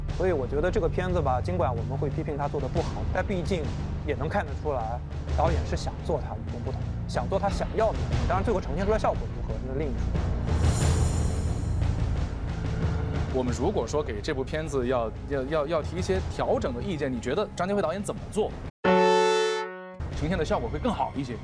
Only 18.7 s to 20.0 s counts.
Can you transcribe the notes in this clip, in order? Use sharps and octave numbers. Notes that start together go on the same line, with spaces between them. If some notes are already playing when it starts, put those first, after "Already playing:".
F#3 F#4 A4